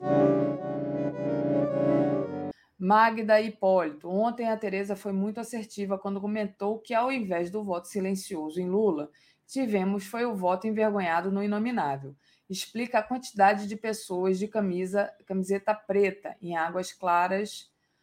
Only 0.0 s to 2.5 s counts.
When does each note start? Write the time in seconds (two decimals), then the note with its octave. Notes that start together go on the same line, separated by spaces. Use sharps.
0.01 D2 C#3 E3 G3 F#4
0.19 G4
0.38 C#5
0.56 D2 C#3 E3 G3 F#4
0.93 B4
1.12 D2 C#3 E3 G3 B4
1.25 A#4
1.53 C#5
1.60 D5
1.67 D2 C#3 E3 G3 C#5
1.86 E4
1.98 F#4
2.10 G4
2.22 G2 D3 F#3 B3 A#4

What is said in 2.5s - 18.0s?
Magda Hipólito. Ontem a Tereza foi muito assertiva quando comentou que, ao invés do voto silencioso em Lula, tivemos foi o voto envergonhado no inominável. Explica a quantidade de pessoas de camisa, camiseta preta em águas claras,